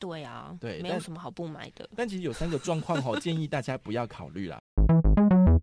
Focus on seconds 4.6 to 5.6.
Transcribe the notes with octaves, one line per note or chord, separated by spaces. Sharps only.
G#1
E3
G#1
G#3
F#3
E2